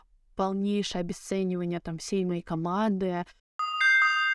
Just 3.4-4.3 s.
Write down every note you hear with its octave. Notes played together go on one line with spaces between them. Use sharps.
D#6
G6 C7
D#6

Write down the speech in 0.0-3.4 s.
полнейшее обесценивание там всей моей команды,